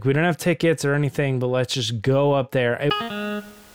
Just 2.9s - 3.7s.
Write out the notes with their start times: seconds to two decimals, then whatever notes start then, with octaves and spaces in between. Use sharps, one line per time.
2.91 G#4
3.00 A#3
3.10 G#3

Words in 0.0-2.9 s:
we don't have tickets or anything, but let's just go up there. It